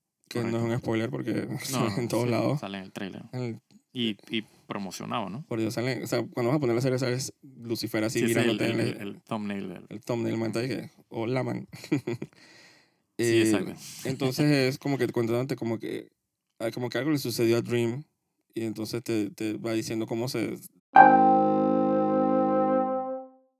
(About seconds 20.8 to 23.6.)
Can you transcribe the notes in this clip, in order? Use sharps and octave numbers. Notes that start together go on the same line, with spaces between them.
G#1 C4 G5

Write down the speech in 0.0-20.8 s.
que no es un spoiler porque No, en todos sí, lados. Sale en el trailer. En el- Y, y promocionado, ¿no? por Dios, sale, o sea, cuando vas a poner la serie, sales Lucifer así Sí, mirándote el, el- el- el thumbnail del... el thumbnail, man, que, hola, man. Sí, Eh, exacto. Entonces es como que contándote como que, ah, como que algo le sucedió a Dream y entonces te, te va diciendo cómo se,